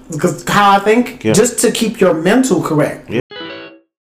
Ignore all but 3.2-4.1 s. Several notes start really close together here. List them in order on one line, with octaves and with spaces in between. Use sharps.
G#4 B4 E4 G4 C#5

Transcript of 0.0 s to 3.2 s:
Because how I think, Yeah. just to keep your mental correct, Yeah.